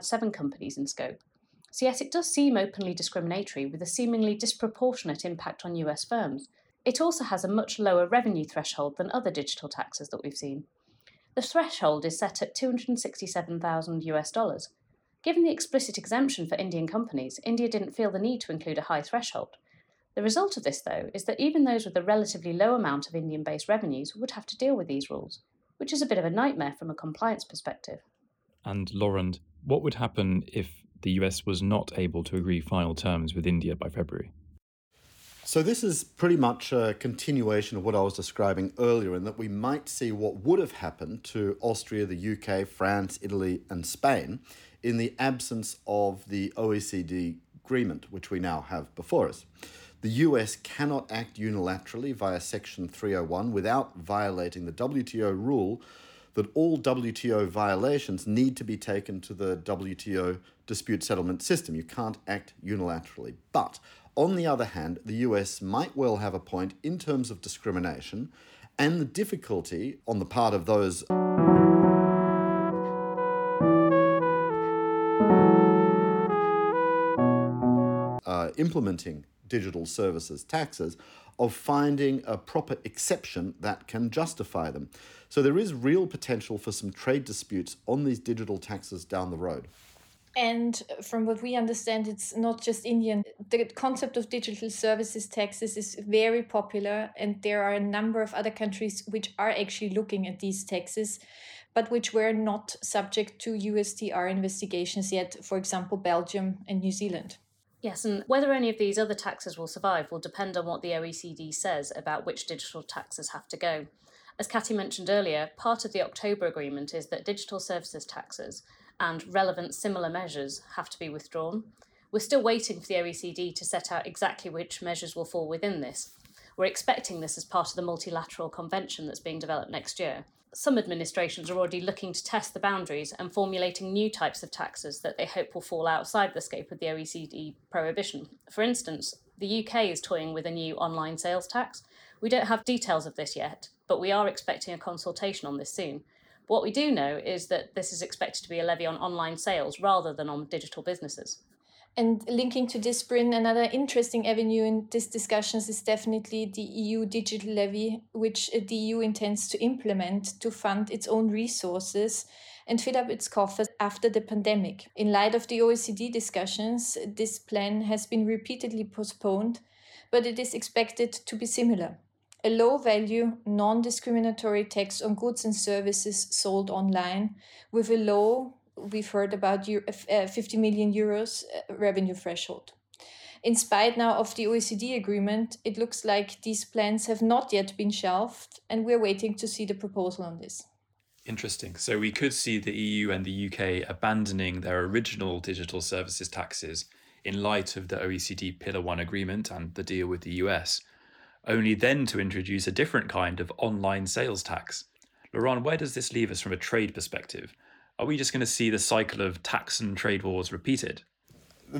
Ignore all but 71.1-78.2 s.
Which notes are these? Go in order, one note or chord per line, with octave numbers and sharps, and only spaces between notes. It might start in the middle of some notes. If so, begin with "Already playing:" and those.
Already playing: F#3 D4
E3 E4
F#3
E3
F#3
B4
B4
E3 D5
C#5
B4
A4
G#3
F#3
E3
G#4
B4
B2 C#5
B2
C#5